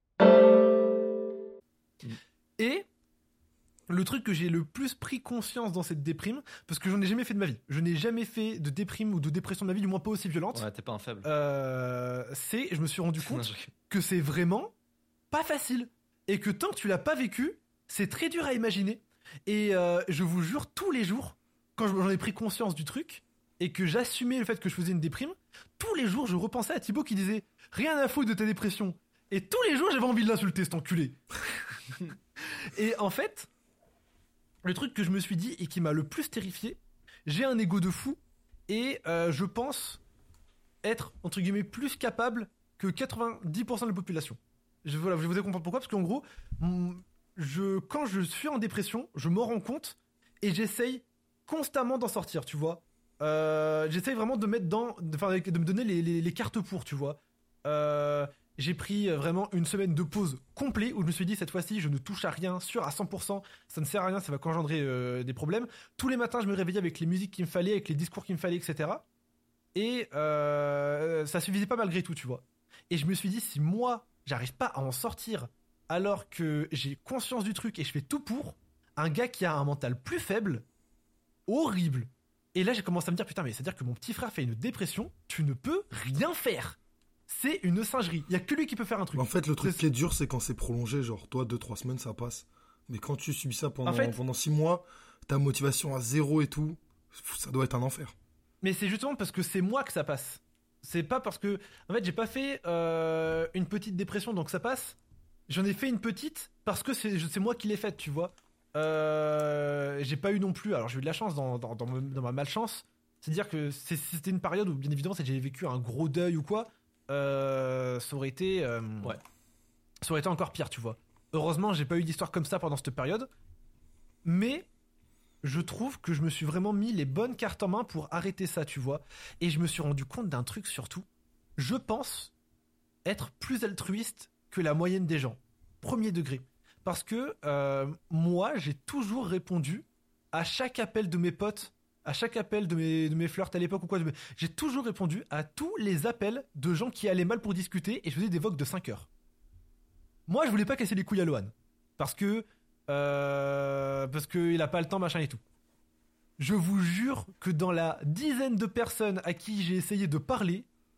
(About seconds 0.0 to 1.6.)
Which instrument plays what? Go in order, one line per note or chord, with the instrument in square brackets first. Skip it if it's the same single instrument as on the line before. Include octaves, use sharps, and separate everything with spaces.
[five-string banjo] G3 A3 C5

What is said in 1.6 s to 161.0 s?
Mm. Et le truc que j'ai le plus pris conscience dans cette déprime, parce que j'en ai jamais fait de ma vie. Je n'ai jamais fait de déprime ou de dépression de ma vie, du moins pas aussi violente. Ouais, t'es pas un faible. Euh, c'est, je me suis rendu compte que c'est vraiment pas facile et que tant que tu l'as pas vécu, c'est très dur à imaginer. Et euh, je vous jure, tous les jours, quand j'en ai pris conscience du truc et que j'assumais le fait que je faisais une déprime, tous les jours je repensais à Thibaut qui disait rien à foutre de ta dépression. Et tous les jours j'avais envie de l'insulter, cet enculé. et en fait, le truc que je me suis dit et qui m'a le plus terrifié, j'ai un ego de fou et euh, je pense être entre guillemets plus capable que 90% de la population. Je, voilà, je vais vous comprendre pourquoi parce qu'en gros, je quand je suis en dépression, je m'en rends compte et j'essaye constamment d'en sortir, tu vois. Euh, j'essaye vraiment de mettre dans, de, de me donner les, cartes pour, tu vois. Euh, j'ai pris vraiment une semaine de pause complet où je me suis dit cette fois-ci je ne touche à rien, sûr à 100%, ça ne sert à rien, ça va qu'engendrer euh, des problèmes. Tous les matins je me réveillais avec les musiques qu'il me fallait, avec les discours qu'il me fallait, etc. Et euh, ça suffisait pas malgré tout, tu vois. Et je me suis dit, si moi, j'arrive pas à en sortir alors que j'ai conscience du truc et je fais tout pour, un gars qui a un mental plus faible, horrible. Et là, j'ai commencé à me dire, putain, mais c'est-à-dire que mon petit frère fait une dépression, tu ne peux rien faire. C'est une singerie. Il y a que lui qui peut faire un truc. En fait le truc qui est dur c'est quand c'est prolongé, genre toi deux trois semaines ça passe. Mais quand tu subis ça pendant En fait- pendant six mois, ta motivation à zéro et tout, ça doit être un enfer. mais c'est justement parce que c'est moi que ça passe. C'est pas parce que, en fait, j'ai pas fait euh, une petite dépression donc ça passe. J'en ai fait une petite parce que c'est c'est moi qui l'ai faite, tu vois. Euh, j'ai pas eu non plus. Alors j'ai eu de la chance dans, dans, dans, ma- dans ma malchance. C'est-à-dire que c'était une période où, bien évidemment, si j'avais vécu un gros deuil ou quoi, euh, ça aurait été, euh, Ouais. ça aurait été encore pire, tu vois. Heureusement, j'ai pas eu d'histoire comme ça pendant cette période. Mais je trouve que je me suis vraiment mis les bonnes cartes en main pour arrêter ça, tu vois. Et je me suis rendu compte d'un truc surtout. Je pense être plus altruiste que la moyenne des gens. Premier degré. Parce que euh, moi, j'ai toujours répondu à chaque appel de mes potes, à chaque appel de mes, flirts à l'époque ou quoi. J'ai toujours répondu à tous les appels de gens qui allaient mal pour discuter et je faisais des vogues de 5 heures. Moi, je voulais pas casser les couilles à Lohan. Parce que. Euh, parce qu'il a pas le temps, machin et tout. Je vous jure que dans la dizaine de personnes à qui j'ai essayé de parler,